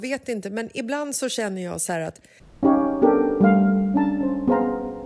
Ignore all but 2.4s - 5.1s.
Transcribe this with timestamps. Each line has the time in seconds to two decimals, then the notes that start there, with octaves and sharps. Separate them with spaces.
2.63 C#4 D#4 G4 C#5 F5
3.02 B3 D4 G4 A4 A#4
3.40 G3 A3 F5
3.94 C#4 D4 A5 A#5
4.20 C#4 C5
4.48 B3 G#4 C5 F5 A#5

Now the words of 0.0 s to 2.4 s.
vet inte, men ibland så känner jag så att